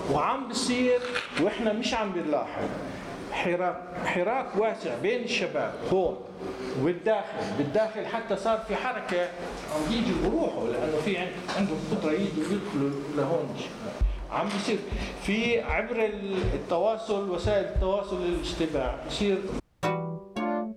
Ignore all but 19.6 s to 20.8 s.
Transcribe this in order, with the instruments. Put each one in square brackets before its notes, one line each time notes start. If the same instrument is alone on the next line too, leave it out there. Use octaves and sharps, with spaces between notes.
[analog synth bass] E3 [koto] G3 F#4 B4
[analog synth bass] A3 [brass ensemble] D4 F4 [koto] C#5